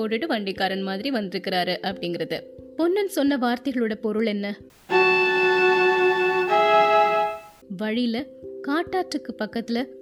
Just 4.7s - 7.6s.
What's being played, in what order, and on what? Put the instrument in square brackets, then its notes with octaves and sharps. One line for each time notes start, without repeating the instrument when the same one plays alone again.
[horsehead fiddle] F#4 A5
G#4 E5